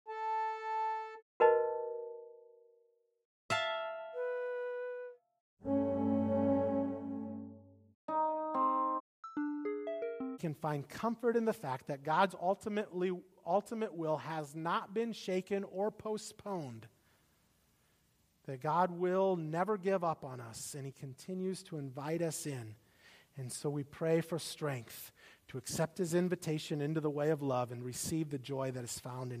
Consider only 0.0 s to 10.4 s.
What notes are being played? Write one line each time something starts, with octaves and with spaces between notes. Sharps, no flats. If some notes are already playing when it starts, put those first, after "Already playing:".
A4 A5
F#4 A#4 B4 D#5 A5
E5 F5 A5
B4
G2 G3 A3 C#4
D#4
C4
E6
D4
G#4
E5
A#4
C4